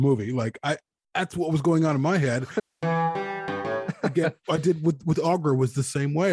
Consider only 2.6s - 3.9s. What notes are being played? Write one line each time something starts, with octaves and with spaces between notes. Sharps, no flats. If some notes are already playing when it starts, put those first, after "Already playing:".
E3
G3
G2
A2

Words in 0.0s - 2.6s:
movie? Like I that's what was going on in my head.